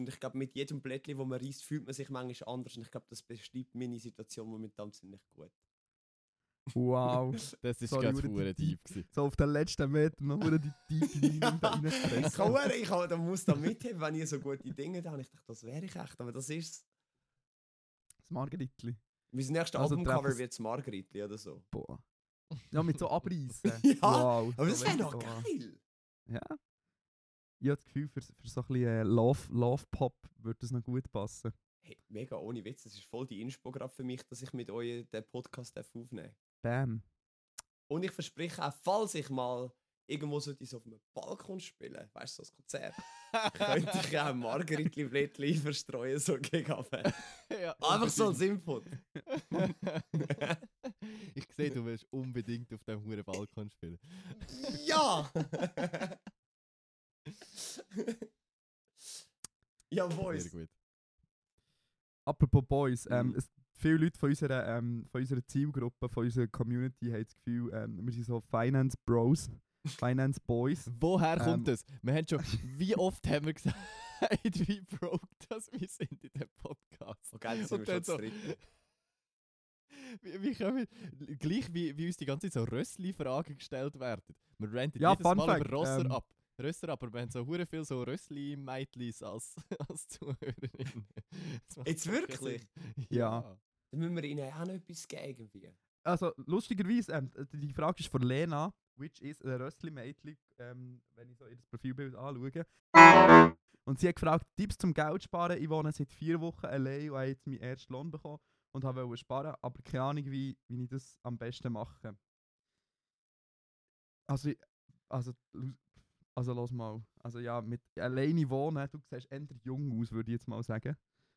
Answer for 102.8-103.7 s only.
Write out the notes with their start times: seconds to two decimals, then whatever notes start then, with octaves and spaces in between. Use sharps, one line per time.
102.95 E3 F#3 E4
103.11 E2
103.27 E2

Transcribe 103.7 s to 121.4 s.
Und sie hat gefragt, Tipps zum Geld sparen. Ich wohne seit vier Wochen allein und habe jetzt meinen ersten Lohn bekommen und wollte sparen, aber keine Ahnung, wie, wie ich das am besten mache. Also, also, also los mal. Also ja, mit alleine wohnen, du siehst eher jung aus, würde ich jetzt mal sagen.